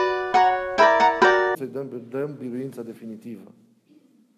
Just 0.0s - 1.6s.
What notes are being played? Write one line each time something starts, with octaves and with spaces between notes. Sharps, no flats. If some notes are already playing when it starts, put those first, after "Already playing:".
Already playing: F#4 B4 D5
F#4 C#5 F#5 A#5
E4 A#4 D5 G5 B5
F#5 A#5
F#4 A#4 D5 G5 B5